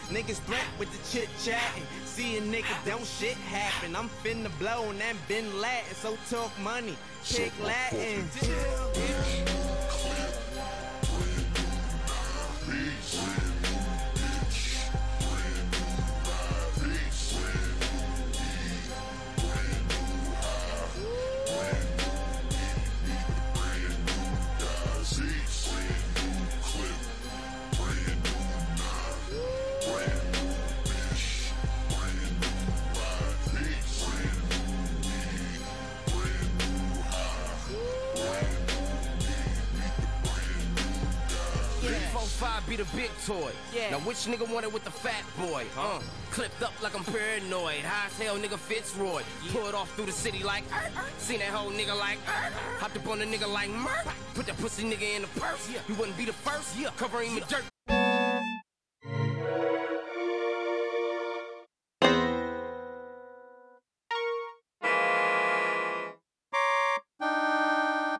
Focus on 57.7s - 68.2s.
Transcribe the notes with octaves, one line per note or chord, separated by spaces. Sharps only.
G3 A#3 B3 C#5 A5
A2 C#3 A#4 C6 B6
E4 A#4 B4 C#5 F#5
F4 A#4 D5 C#6 D6
E2 B3 C4 C5 A#6
A#4 C#6
E3 F3 G#3 A#3 C#4 F4
C#5 A#5 C6 D6
D4 D#4 G5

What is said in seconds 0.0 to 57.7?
Niggas threat with the chit chatting. See a nigga, don't shit happen. I'm finna blow on that bin Laden. So talk money. Pick Latin. Five be the big toy. Yeah. Now which nigga want it with the fat boy? Uh, clipped up like I'm paranoid. High as hell, nigga Fitzroy. Pulled off through the city like. "Er, er." Seen that whole nigga like. "Er, er." Hopped up on a nigga like Murk. Put that pussy nigga in the purse. Yeah. He wouldn't be the first. Yeah. Cover him in dirt.